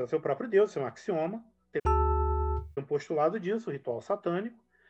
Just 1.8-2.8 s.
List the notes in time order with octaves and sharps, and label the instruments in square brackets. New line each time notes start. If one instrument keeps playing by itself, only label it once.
[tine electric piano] D2 F#4 G#4 A5 E6